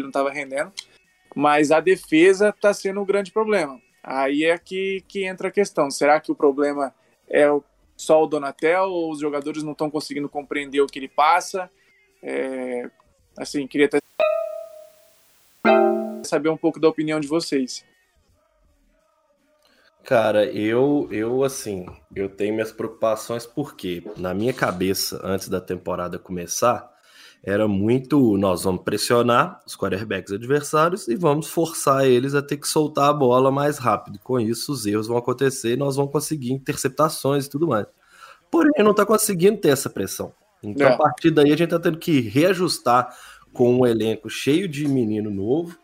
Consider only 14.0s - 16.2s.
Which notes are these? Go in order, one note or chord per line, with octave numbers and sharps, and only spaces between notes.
D#5 E5
A3 F4 G4 D#5 E5 G5